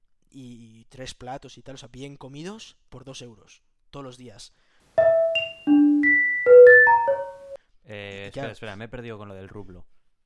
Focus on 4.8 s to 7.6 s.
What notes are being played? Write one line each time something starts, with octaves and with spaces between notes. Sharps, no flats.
E5
F7
D4
B6
B4
A6
A#5
C#5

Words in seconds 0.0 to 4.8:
y tres platos y tal, o sea, bien comidos por dos euros. Todos los días.